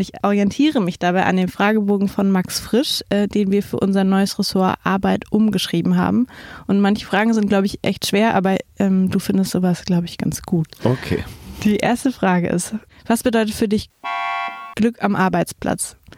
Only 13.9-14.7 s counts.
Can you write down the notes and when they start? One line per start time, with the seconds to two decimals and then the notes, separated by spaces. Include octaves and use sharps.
14.04 F5 G5 A5 B5 C#6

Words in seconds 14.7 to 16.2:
Glück am Arbeitsplatz?